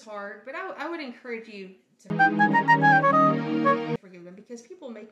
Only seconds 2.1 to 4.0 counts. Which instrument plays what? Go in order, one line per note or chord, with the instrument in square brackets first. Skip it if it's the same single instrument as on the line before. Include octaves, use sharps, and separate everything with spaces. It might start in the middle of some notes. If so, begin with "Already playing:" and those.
Already playing: [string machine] E3 G#3 D#4
[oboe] G5
[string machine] D#3 G3 C#4 [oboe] G#5
[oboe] A#5
A#5
G#5
G5
C#5
D#5
[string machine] D#3 A#3 D#4 A#4
[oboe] C#5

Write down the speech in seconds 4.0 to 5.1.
forgive them because people make